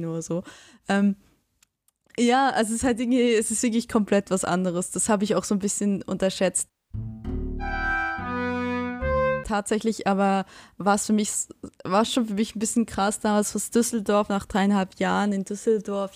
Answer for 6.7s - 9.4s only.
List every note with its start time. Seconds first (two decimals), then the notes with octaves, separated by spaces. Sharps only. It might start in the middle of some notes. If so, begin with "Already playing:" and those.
6.94 A2
7.24 D1 F#2
7.62 E4 F#5 G5
8.18 F#2 B3
9.01 D2 C5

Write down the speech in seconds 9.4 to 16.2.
Tatsächlich, aber war es für mich, war schon für mich ein bisschen krass, damals aus Düsseldorf nach dreieinhalb Jahren in Düsseldorf